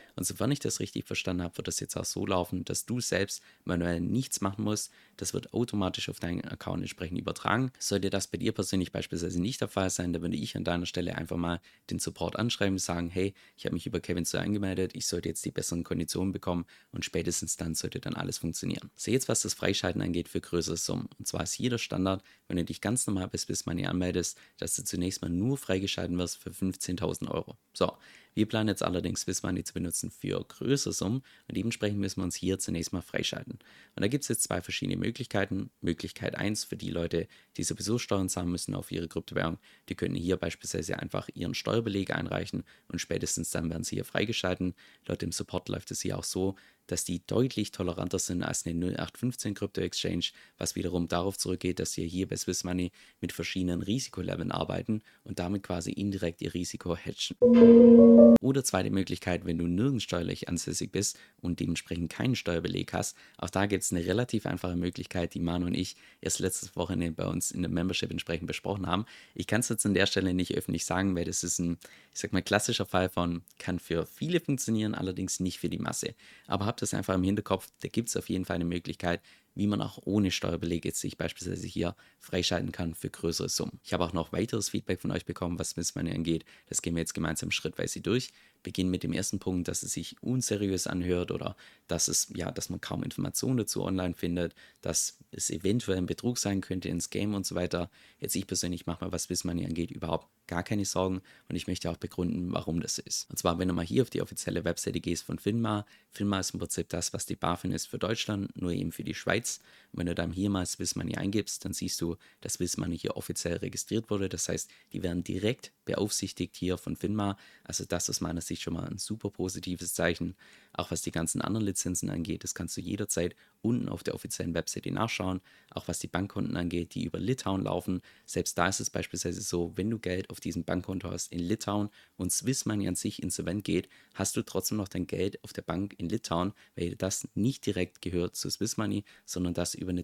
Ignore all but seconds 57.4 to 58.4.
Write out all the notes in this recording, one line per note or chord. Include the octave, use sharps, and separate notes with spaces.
A#3 B4
A#4
B4
C#5
D5